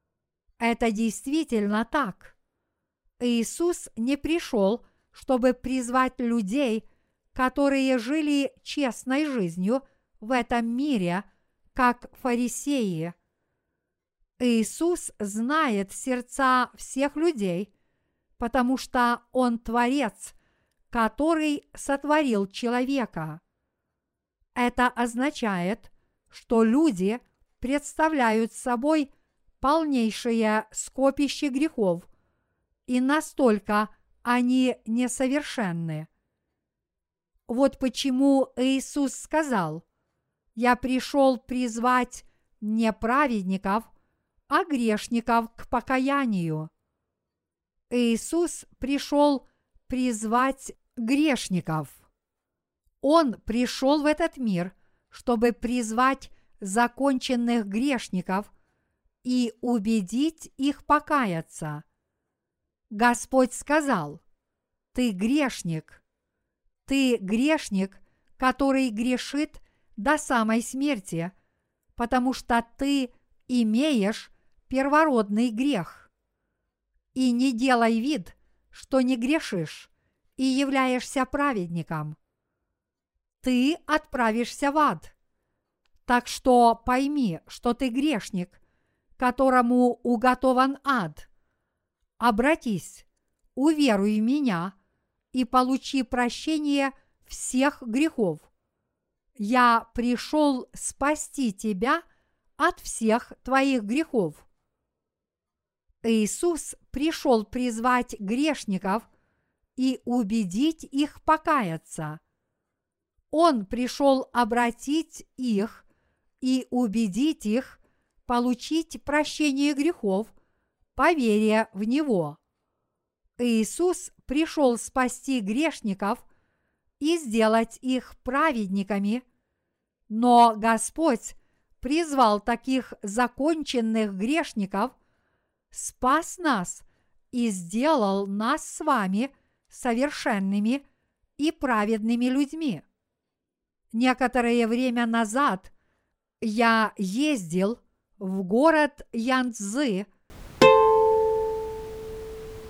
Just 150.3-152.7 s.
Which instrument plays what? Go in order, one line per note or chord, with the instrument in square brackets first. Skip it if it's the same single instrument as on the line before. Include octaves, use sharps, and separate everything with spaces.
[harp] A4 [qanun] C5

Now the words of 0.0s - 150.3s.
Это действительно так. Иисус не пришел, чтобы призвать людей, которые жили честной жизнью в этом мире, как фарисеи. Иисус знает сердца всех людей, потому что Он Творец, который сотворил человека. Это означает, что люди представляют собой полнейшее скопище грехов, и настолько они несовершенны. Вот почему Иисус сказал, «Я пришел призвать не праведников, а грешников к покаянию». Иисус пришел призвать грешников. Он пришел в этот мир, чтобы призвать законченных грешников и убедить их покаяться. Господь сказал, «Ты грешник, ты грешник, который грешит до самой смерти, потому что ты имеешь первородный грех. И не делай вид, что не грешишь и являешься праведником. Ты отправишься в ад. Так что пойми, что ты грешник, которому уготован ад. Обратись, уверуй меня и получи прощение всех грехов. Я пришел спасти тебя от всех твоих грехов. Иисус пришел призвать грешников и убедить их покаяться. Он пришел обратить их и убедить их получить прощение грехов по в Него. Иисус пришел спасти грешников и сделать их праведниками, но Господь призвал таких законченных грешников, спас нас и сделал нас с вами совершенными и праведными людьми. Некоторое время назад я ездил в город Янцзы